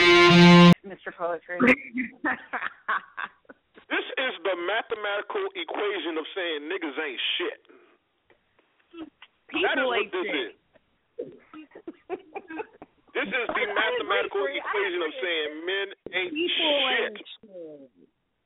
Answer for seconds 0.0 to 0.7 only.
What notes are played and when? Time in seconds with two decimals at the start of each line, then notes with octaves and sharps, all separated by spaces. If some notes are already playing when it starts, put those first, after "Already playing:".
Already playing: F3
0.30 F3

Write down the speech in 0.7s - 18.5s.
Mr. Poetry. this is the mathematical equation of saying niggas ain't shit. People that is what ain't this shit. is. This is the mathematical equation of saying men ain't People shit. ain't shit.